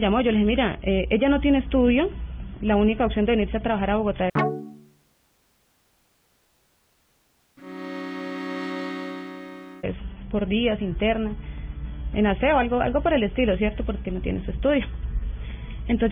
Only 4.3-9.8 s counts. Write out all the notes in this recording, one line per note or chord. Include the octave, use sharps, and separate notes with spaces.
D3 A3 F#4
F#3 C#4 D#4